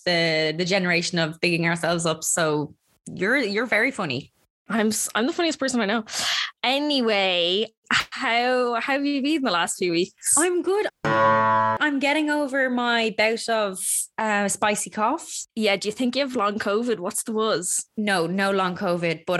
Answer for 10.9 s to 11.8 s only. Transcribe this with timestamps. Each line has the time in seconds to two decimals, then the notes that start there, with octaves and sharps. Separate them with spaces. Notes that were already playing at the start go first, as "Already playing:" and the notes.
11.05 A2